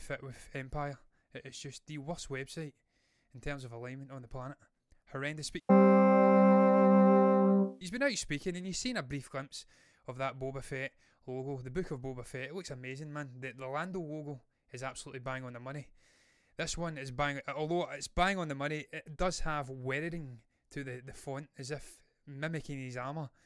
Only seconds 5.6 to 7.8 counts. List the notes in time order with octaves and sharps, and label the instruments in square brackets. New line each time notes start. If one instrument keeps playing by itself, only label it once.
[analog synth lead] G3 [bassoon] C4